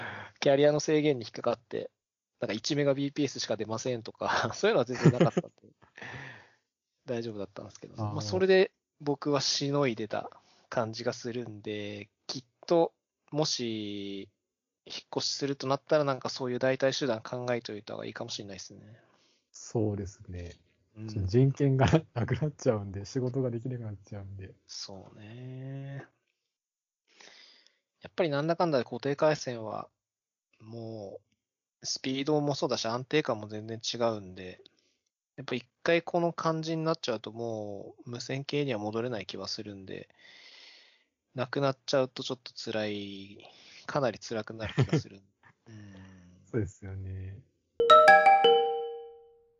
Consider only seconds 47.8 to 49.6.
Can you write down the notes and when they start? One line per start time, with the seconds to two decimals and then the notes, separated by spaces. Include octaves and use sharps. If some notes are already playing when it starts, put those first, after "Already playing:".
Already playing: A#4
47.90 D#5 E6
48.08 G5 G#6
48.26 G5
48.44 A#4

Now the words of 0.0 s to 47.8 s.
キャリアの制限に引っかかって、なんか1メガ BPS しか出ませんとか、 そういうのは全然なかったんで、大丈夫だったんですけど、あーまあそれで僕はしのいでた感じがするんで、きっと、もし、引っ越しするとなったらなんかそういう代替手段考えておいた方がいいかもしれないですね。そうですね。うん人権がなくなっちゃうんで、仕事ができなくなっちゃうんで。そうね。やっぱりなんだかんだで固定回線は、もう、スピードもそうだし安定感も全然違うんで、やっぱ一回この感じになっちゃうともう無線系には戻れない気はするんで、なくなっちゃうとちょっと辛い、かなり辛くなる気がする。うん。そうですよね。